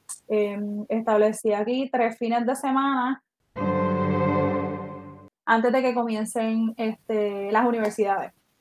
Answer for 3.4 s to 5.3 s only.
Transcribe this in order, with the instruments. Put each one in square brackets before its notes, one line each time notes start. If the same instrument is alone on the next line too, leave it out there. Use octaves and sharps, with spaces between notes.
[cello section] G2 D3 F#3 C5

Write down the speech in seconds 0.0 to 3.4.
em, establecí aquí tres fines de semana